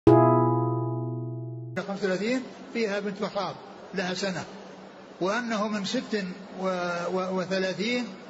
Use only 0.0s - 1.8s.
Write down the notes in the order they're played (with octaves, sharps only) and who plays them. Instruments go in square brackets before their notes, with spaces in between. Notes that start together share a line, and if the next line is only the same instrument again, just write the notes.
[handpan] B2 E4 F4 G#4